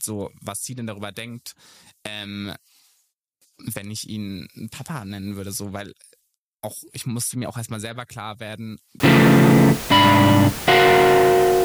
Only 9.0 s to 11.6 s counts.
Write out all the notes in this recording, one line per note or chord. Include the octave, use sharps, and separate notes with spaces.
C#3 E3 F3 G3 A3
C2 G#2 D4 B5
F#4 A#4 C5 F5 F#5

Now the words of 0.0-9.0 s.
so was sie denn darüber denkt, ähm, wenn ich ihn Papa nennen würde, so weil auch ich musste mir auch erstmal selber klar werden,